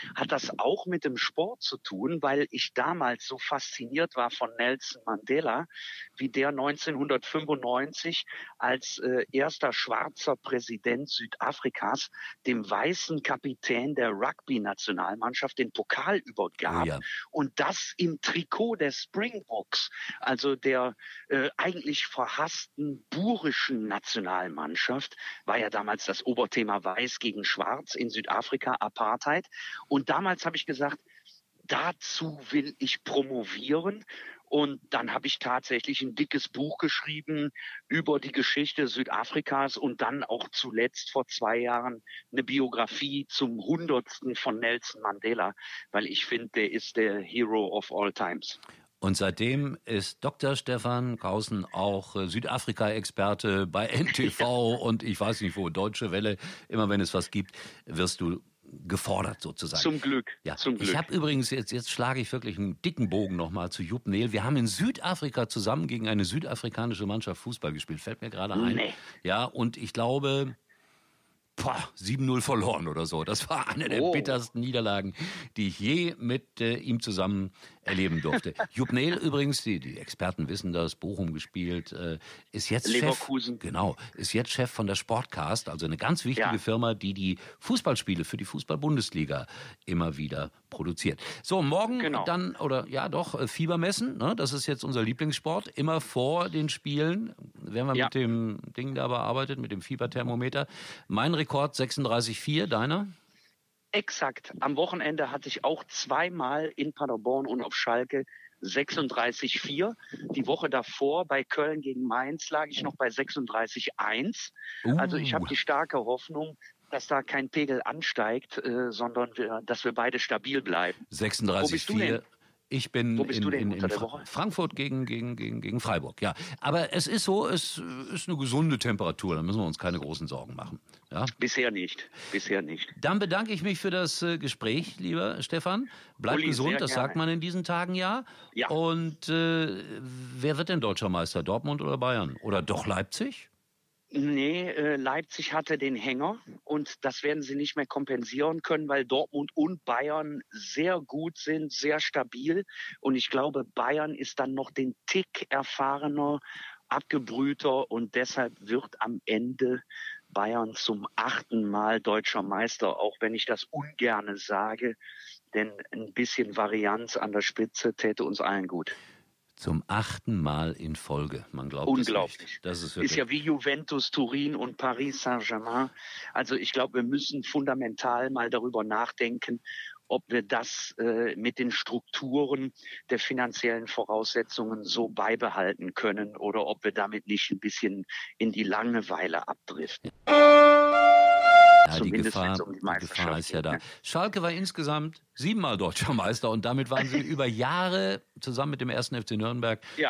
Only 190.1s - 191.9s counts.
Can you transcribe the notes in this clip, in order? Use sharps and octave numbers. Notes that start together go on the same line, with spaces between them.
D4
F5
F5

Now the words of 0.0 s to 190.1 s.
hat das auch mit dem Sport zu tun, weil ich damals so fasziniert war von Nelson Mandela, wie der 1995 als äh, erster schwarzer Präsident Südafrikas dem weißen Kapitän der Rugby-Nationalmannschaft den Pokal übergab. Oh ja. Und das im Trikot der Springboks, also der äh, eigentlich verhassten burischen Nationalmannschaft war ja damals das Oberthema Weiß gegen Schwarz in Südafrika, Apartheid. Und damals habe ich gesagt, dazu will ich promovieren. Und dann habe ich tatsächlich ein dickes Buch geschrieben über die Geschichte Südafrikas und dann auch zuletzt vor zwei Jahren eine Biografie zum Hundertsten von Nelson Mandela, weil ich finde, der ist der Hero of all times. Und seitdem ist Dr. Stefan Kausen auch äh, Südafrika-Experte bei NTV und ich weiß nicht wo, Deutsche Welle. Immer wenn es was gibt, wirst du gefordert sozusagen. Zum Glück. Ja. Zum Glück. Ich habe übrigens jetzt jetzt schlage ich wirklich einen dicken Bogen nochmal zu Jupp Nehl. Wir haben in Südafrika zusammen gegen eine südafrikanische Mannschaft Fußball gespielt. Fällt mir gerade ein. Nee. Ja, und ich glaube, 7-0 verloren oder so. Das war eine der oh. bittersten Niederlagen, die ich je mit äh, ihm zusammen erleben durfte. Jupp Nehl übrigens, die, die Experten wissen das, Bochum gespielt, äh, ist jetzt Leverkusen. Chef, genau, ist jetzt Chef von der Sportcast, also eine ganz wichtige ja. Firma, die die Fußballspiele für die Fußball-Bundesliga immer wieder produziert. So, morgen genau. dann, oder ja doch, äh, Fiebermessen, ne? das ist jetzt unser Lieblingssport, immer vor den Spielen, werden wir ja. mit dem Ding da bearbeitet, mit dem Fieberthermometer. Mein Rekord 36,4, deiner? Exakt. Am Wochenende hatte ich auch zweimal in Paderborn und auf Schalke 36,4. Die Woche davor bei Köln gegen Mainz lag ich noch bei 36,1. Uh. Also ich habe die starke Hoffnung, dass da kein Pegel ansteigt, äh, sondern wir, dass wir beide stabil bleiben. 36,4. Ich bin in, in, in Frankfurt gegen, gegen, gegen, gegen Freiburg, ja. Aber es ist so, es ist eine gesunde Temperatur, da müssen wir uns keine großen Sorgen machen. Ja? Bisher nicht, bisher nicht. Dann bedanke ich mich für das äh, Gespräch, lieber Stefan. Bleib Uli, gesund, das sagt man in diesen Tagen ja. Ja. Und äh, wer wird denn deutscher Meister, Dortmund oder Bayern? Oder doch Leipzig? Nee, äh, Leipzig hatte den Hänger und das werden sie nicht mehr kompensieren können, weil Dortmund und Bayern sehr gut sind, sehr stabil. Und ich glaube, Bayern ist dann noch den Tick erfahrener, abgebrühter und deshalb wird am Ende Bayern zum achten Mal deutscher Meister, auch wenn ich das ungerne sage, denn ein bisschen Varianz an der Spitze täte uns allen gut. Zum achten Mal in Folge. Man glaubt Unglaublich. Es nicht. Das ist, ist ja wie Juventus Turin und Paris Saint-Germain. Also ich glaube, wir müssen fundamental mal darüber nachdenken, ob wir das äh, mit den Strukturen der finanziellen Voraussetzungen so beibehalten können oder ob wir damit nicht ein bisschen in die Langeweile abdriften.